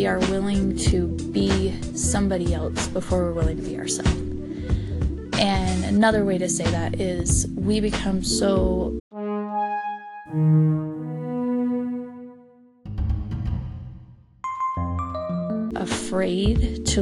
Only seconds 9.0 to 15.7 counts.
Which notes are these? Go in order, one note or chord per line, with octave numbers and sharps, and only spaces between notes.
G#3
G#5
D#3
B3
G#1
D2 G2
G#2
F#2 A#2
B1 F2
C6
C6
F2
D6
D#5
F3
A3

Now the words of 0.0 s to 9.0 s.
are willing to be somebody else before we're willing to be ourselves. And another way to say that is we become so